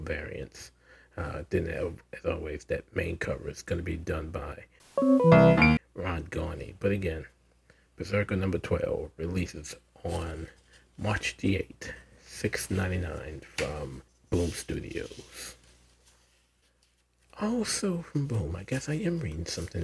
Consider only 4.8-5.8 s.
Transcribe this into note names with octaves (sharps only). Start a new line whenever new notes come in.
C4 C#5
E3 B4
C2
D#2 D7